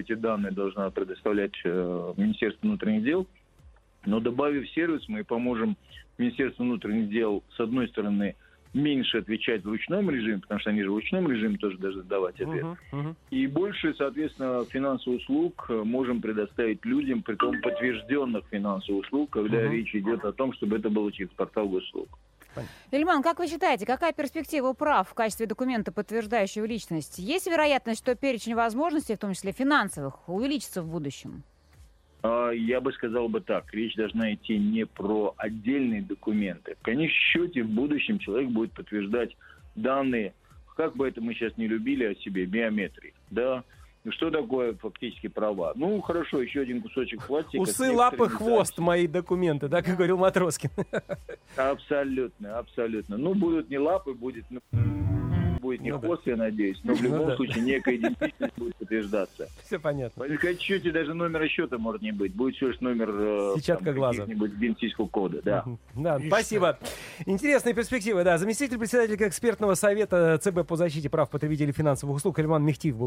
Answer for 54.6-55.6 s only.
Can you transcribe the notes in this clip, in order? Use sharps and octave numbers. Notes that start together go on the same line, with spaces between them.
E1 G2 A#2
D4
A1 F#2
B2
G2 E3 F3
E2 B2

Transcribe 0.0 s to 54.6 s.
эти данные должна предоставлять э, Министерство внутренних дел, но добавив сервис, мы поможем Министерству внутренних дел, с одной стороны, меньше отвечать в ручном режиме, потому что они же в ручном режиме тоже должны давать ответ. Мгм, мгм. И больше, соответственно, финансовых услуг можем предоставить людям, при том подтвержденных финансовых услуг, когда Мгм. речь идет о том, чтобы это было через портал госуслуг. Ильман, как вы считаете, какая перспектива у прав в качестве документа, подтверждающего личность? Есть вероятность, что перечень возможностей, в том числе финансовых, увеличится в будущем? А, Я бы сказал бы так, речь должна идти не про отдельные документы. В конечном счете, в будущем человек будет подтверждать данные, как бы это мы сейчас не любили о себе, биометрии, да, что такое фактически права? Ну, хорошо, еще один кусочек пластика. Усы, лапы, хвост, мои документы, да, как говорил Матроскин. Абсолютно, абсолютно. Ну, будут не лапы, будет, ну,